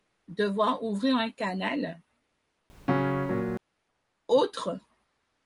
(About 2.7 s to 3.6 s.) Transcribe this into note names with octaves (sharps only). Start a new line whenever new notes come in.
C#3 F#3 C#4
A#2 F#3